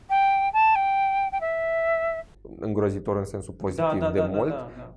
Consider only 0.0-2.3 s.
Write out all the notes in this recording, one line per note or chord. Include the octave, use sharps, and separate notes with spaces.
G5
A5
G5
G5
E5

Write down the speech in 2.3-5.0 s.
îngrozitor în sensul pozitiv Da, da, de da, mult, da, da, da.